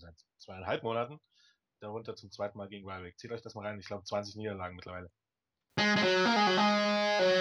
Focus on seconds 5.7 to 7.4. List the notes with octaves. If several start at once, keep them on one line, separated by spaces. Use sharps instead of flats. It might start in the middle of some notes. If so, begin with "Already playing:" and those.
G#3
G#3
F#3
A#3
G#3
F#3
G#3
F#3